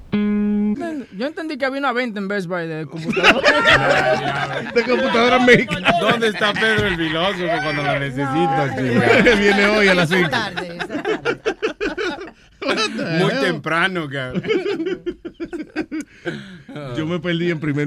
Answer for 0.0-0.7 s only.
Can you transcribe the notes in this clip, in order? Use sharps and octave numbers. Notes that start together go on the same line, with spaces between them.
G#3